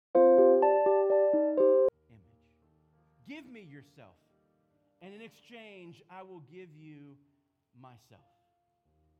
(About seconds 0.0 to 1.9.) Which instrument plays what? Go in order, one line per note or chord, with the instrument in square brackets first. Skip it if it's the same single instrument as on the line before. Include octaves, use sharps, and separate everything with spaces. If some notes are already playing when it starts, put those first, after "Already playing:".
[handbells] C4 F4 C5 F5
G4
D5 A5
G4
D5 A5
D#4
G4 C5